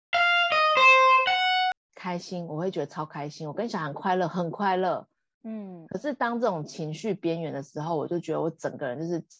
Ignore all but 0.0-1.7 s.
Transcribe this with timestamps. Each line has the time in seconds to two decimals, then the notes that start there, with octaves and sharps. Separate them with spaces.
0.14 F5
0.52 D#5
0.77 C5
1.27 F#5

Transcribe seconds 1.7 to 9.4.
开心，我会觉得超开心；我跟小孩很快乐，很快乐。嗯，可是当这种情绪边缘的时候，我就觉得我整个人就是